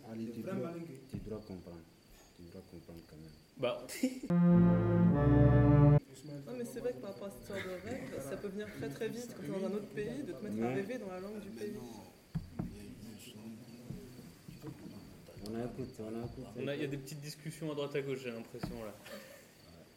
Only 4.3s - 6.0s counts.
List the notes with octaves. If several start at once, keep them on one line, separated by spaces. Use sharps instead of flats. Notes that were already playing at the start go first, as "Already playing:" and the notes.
Already playing: F3
A1 A2
C2 B2 D3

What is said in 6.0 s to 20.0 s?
Non, mais c'est vrai que par rapport à cette histoire de rêve, ça peut venir très très vite quand tu es dans un autre pays, de te mettre à rêver dans la langue du pays. On a écouté, on a écouté. On a- Il y a des petites discussions à droite à gauche, j'ai l'impression là.